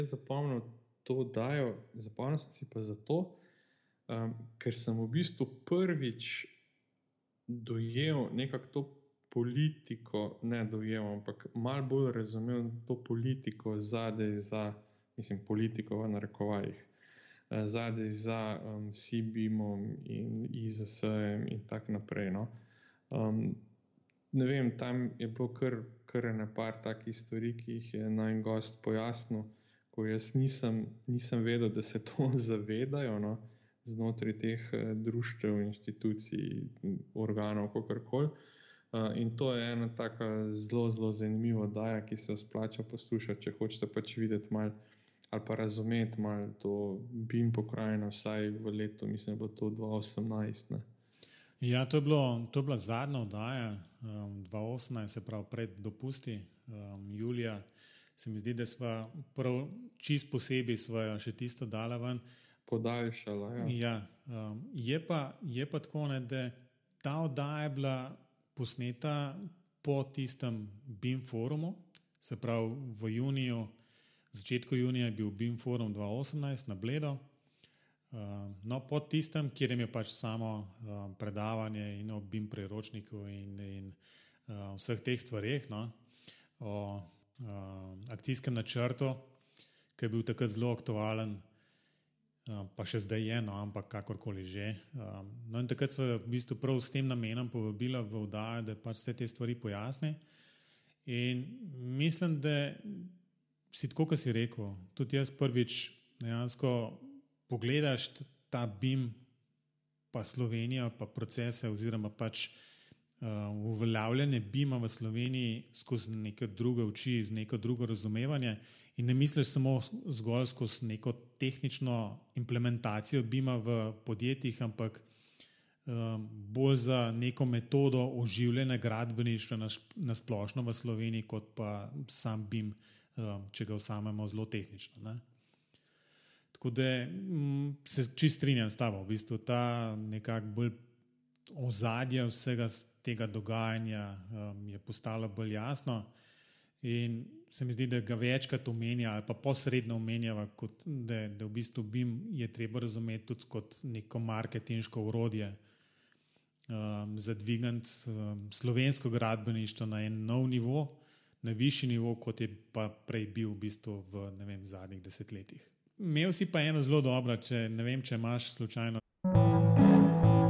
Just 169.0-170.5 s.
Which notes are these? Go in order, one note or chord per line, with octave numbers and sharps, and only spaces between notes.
F#3
A2 E3
G3 C#4
A2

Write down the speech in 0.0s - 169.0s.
jaz zapomnil to oddajo? Zapomnil sem si pa zato, um, ker sem v bistvu prvič dojel nekako to politiko ne dojel, ampak malo bolj razumel to politiko zadaj za, mislim, politiko v narekovajih, zadaj za um, CBM-om in IZS-em in tako naprej. No. Um, ne vem, tam je bilo kar, kar nekaj takih stvari, ki jih je naj gost pojasnil, ko jaz nisem, nisem vedel, da se to zavedajo. No znotraj teh društev, inštitucij, organov, kako koli. Uh, in to je ena tako zelo, zelo zanimiva oddaja, ki se jo splača poslušati, če hočete pač videti malo ali pa razumeti malo to BIM pokrajino, vsaj v letu, mislim, da bo to 2018. Ne. Ja, to je, bilo, to je bila zadnja oddaja, um, 2018, se pravi pred dopusti, um, Julija. Se mi zdi, da smo prav čist posebej svojo še tisto dala ven. Podaljšala. Ja. Ja, um, je, pa, je pa tako, ne, da ta oddaja je bila posneta po tistem BIM forumu, se pravi v juniju, začetku junija je bil BIM forum 2018 na Bledo. Uh, no, po tistem, kjer je pač samo predavanje in o BIM priročniku in, in vseh teh stvareh, no, o akcijskem načrtu, ki je bil takrat zelo aktualen, pa še zdaj je, no, ampak kakorkoli že. No, in takrat smo v bistvu prav s tem namenom povabili v vdajo, da pač vse te stvari pojasni. In mislim, da si tako, kot si rekel, tudi jaz prvič dejansko pogledaš ta BIM, pa Slovenijo, pa procese, oziroma pač uh, uveljavljanje BIM-a v Sloveniji skozi neke druge oči, z neko drugo razumevanje, in ne misliš samo zgolj skozi neko tehnično implementacijo BIM-a v podjetjih, ampak um, bolj za neko metodo oživljanja gradbeništva na, na splošno v Sloveniji, kot pa sam BIM, če ga vzamemo zelo tehnično. Ne? Tako da m, se čist strinjam s tabo, v bistvu ta nekako bolj ozadje vsega tega dogajanja um, je postalo bolj jasno. In se mi zdi, da ga večkrat omenja, ali pa posredno omenjava, kot, da, da v bistvu BIM je treba razumeti tudi kot neko marketinško urodje um, za dvigant um, slovensko gradbeništvo na en nov nivo, na višji nivo, kot je pa prej bil v bistvu v vem, zadnjih desetletjih. Imel si pa eno zelo dobro, če ne vem, če imaš slučajno